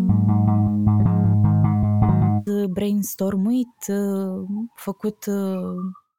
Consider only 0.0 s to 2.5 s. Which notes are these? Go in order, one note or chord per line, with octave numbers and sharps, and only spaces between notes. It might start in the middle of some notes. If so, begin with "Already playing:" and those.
Already playing: F#3 A#3
G#2
G#2
G#2
G#2
G#2
F#3
G#2 F3 G#3
G#2
G#2 D#3
G#2
G#2
G#2 G#3
D#3 F#3
G#2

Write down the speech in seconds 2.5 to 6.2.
brainstormuit, uh, făcut uh,